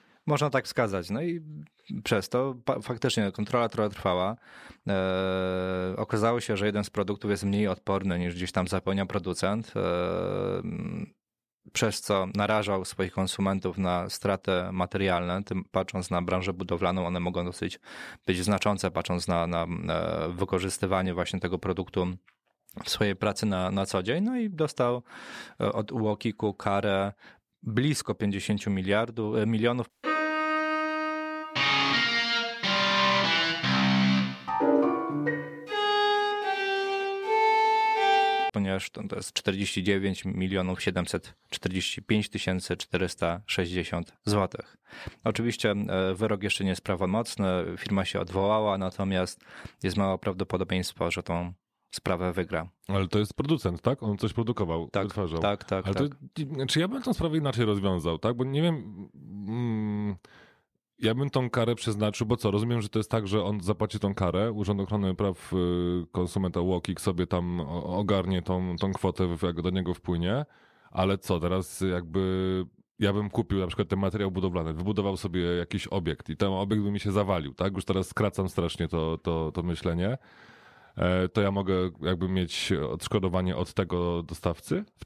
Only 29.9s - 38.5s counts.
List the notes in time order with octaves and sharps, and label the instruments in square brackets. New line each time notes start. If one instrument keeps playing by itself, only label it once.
[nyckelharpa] D#4
[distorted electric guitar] C#3 D#4
A#3
G3 F4
E3
C2
[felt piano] G5 A5 A#5 D6 D#6
C#4 D4 E4 G#4 A#4 B4
E4 F4 F#5 C#6 D6
D3
B4 A#6
[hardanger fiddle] G#4
G4
A4
G4